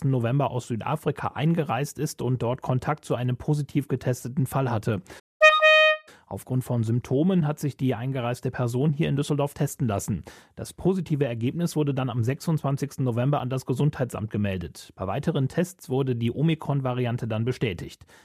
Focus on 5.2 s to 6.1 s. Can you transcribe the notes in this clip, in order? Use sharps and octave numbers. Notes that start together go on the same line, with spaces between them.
D#5
D#6
D#5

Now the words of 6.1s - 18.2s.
Aufgrund von Symptomen hat sich die eingereiste Person hier in Düsseldorf testen lassen. Das positive Ergebnis wurde dann am 26. November an das Gesundheitsamt gemeldet. Bei weiteren Tests wurde die Omikron-Variante dann bestätigt.